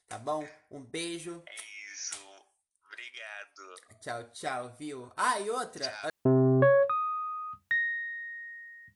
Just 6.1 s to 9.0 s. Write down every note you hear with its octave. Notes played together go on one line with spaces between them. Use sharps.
C3
C#5
D#6
A#6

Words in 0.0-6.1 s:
tá bom? Um beijo. É isso. Obrigado. Tchau, tchau, viu? Ah, e outra, Tchau.